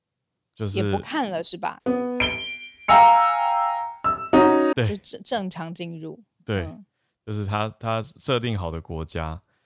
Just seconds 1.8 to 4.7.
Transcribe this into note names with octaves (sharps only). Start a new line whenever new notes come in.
B3
D7 G7
F5 G5 G#5 A#5 E6 C#7
E6
C#4 D#4 F#4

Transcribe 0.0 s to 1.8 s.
就是也不看了是吧？